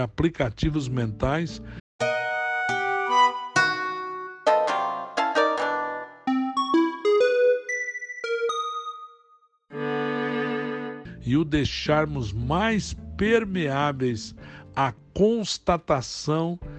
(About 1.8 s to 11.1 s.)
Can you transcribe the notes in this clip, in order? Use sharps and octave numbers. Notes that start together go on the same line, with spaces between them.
A#4 D#5 F#5
G4
B3 B5
F#4
F3 B3 A4 D#5
C3 F#3 G3 F4
C#4 E4 F5 A5
D#4 A#4 D5
B2 E3 D4
C4
C#6
E4
G#4
B4
B6
A#4
D#6
D3 B3